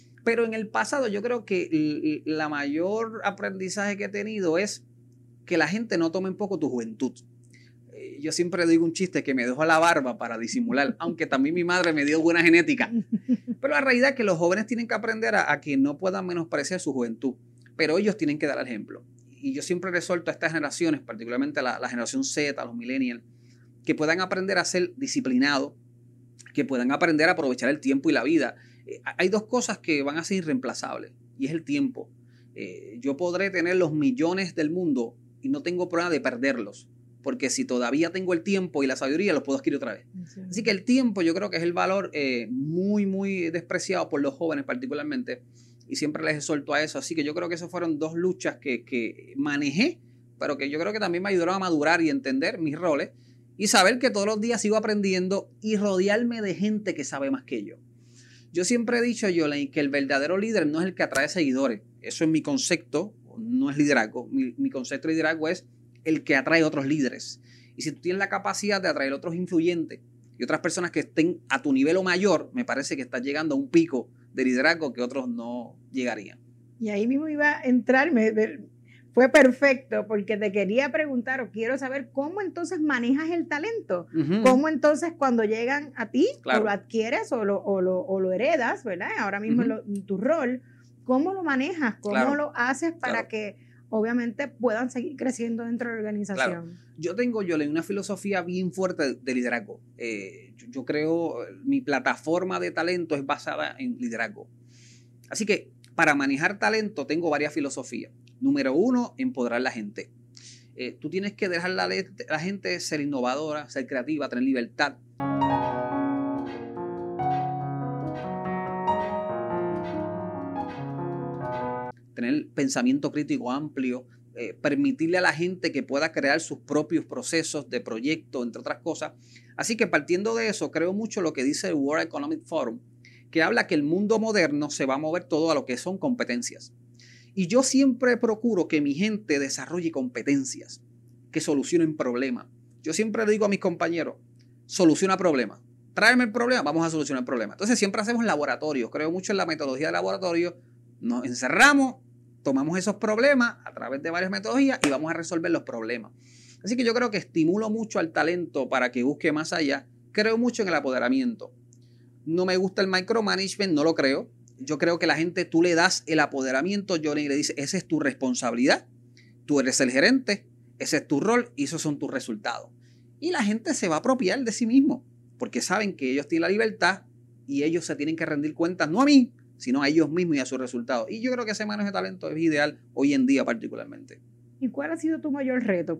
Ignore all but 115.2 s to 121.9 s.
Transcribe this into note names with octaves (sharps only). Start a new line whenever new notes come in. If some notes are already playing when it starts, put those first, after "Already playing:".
Already playing: F#2 C#3 C#4
G#3
A#5
B2 G#5
B2
C#4
B2
A#2
A#3
F3
F3
C#3 F#5
C#3
C#3
B3
D#3
F#3
F#3
F#3
G#3 A#5
G#3
A#2
F3
G#2
G#2
F#3
C#4
B3 G#5
C#3
F3
B3
B2
B3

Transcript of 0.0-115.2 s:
Pero en el pasado yo creo que la mayor aprendizaje que he tenido es que la gente no tome un poco tu juventud. Yo siempre digo un chiste que me dejó la barba para disimular, aunque también mi madre me dio buena genética. Pero la realidad es que los jóvenes tienen que aprender a, que no puedan menospreciar su juventud, pero ellos tienen que dar el ejemplo. Y yo siempre resuelto a estas generaciones, particularmente la generación Z, a los millennials, que puedan aprender a ser disciplinados, que puedan aprender a aprovechar el tiempo y la vida. Eh, hay dos cosas que van a ser irreemplazables y es el tiempo. Eh, yo podré tener los millones del mundo y no tengo problema de perderlos, porque si todavía tengo el tiempo y la sabiduría, los puedo adquirir otra vez. Así que el tiempo yo creo que es el valor eh, muy, muy despreciado por los jóvenes particularmente y siempre les exhorto a eso. Así que yo creo que esas fueron dos luchas que, que manejé, pero que yo creo que también me ayudaron a madurar y entender mis roles y saber que todos los días sigo aprendiendo y rodearme de gente que sabe más que yo. Yo siempre he dicho, Yolene, que el verdadero líder no es el que atrae seguidores. Eso es mi concepto, no es liderazgo. Mi, concepto de liderazgo es el que atrae otros líderes. Y si tú tienes la capacidad de atraer otros influyentes y otras personas que estén a tu nivel o mayor, me parece que estás llegando a un pico de liderazgo que otros no llegarían. Y ahí mismo iba a entrar, me, fue perfecto porque te quería preguntar o quiero saber cómo entonces manejas el talento, cómo entonces cuando llegan a ti o lo adquieres o lo, o lo, heredas, ¿verdad? Ahora mismo tu rol, ¿cómo lo manejas? ¿Cómo lo haces para que obviamente puedan seguir creciendo dentro de la organización? Yo tengo, yo una filosofía bien fuerte de liderazgo. Eh, yo creo, mi plataforma de talento es basada en liderazgo. Así que para manejar talento tengo varias filosofías. Número uno, empoderar a la gente. Eh, tú tienes que dejar a la, gente ser innovadora, ser creativa, tener libertad,